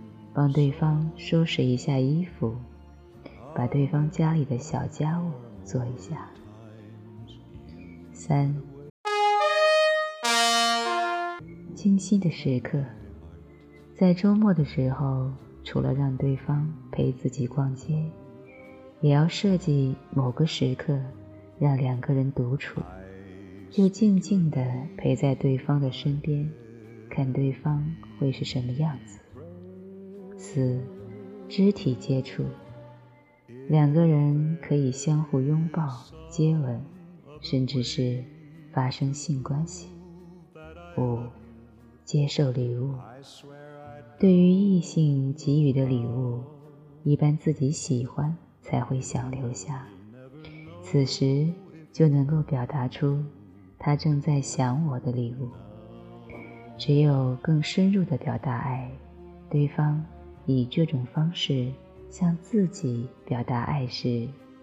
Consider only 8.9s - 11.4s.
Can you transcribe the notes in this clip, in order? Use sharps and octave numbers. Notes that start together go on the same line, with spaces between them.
G#4
D#5
A#3
F4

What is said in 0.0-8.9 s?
帮对方收拾一下衣服，把对方家里的小家务做一下。三，